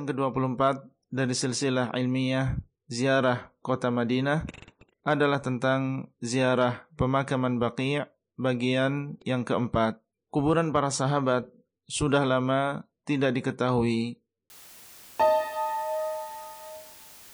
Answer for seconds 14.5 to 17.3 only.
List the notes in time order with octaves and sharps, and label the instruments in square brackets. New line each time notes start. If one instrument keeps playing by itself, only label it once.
[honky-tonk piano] D#5 A5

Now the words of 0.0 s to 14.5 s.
ke-24 dari silsilah ilmiah ziarah kota Madinah adalah tentang ziarah pemakaman Baqi' bagian yang keempat. Kuburan para sahabat sudah lama tidak diketahui.